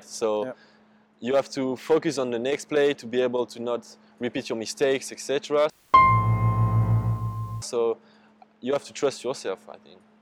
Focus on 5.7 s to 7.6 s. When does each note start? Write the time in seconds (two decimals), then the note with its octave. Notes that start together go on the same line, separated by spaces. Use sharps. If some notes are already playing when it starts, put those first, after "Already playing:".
5.94 A#1 A2 C6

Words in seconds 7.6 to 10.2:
So you have to trust yourself, I think.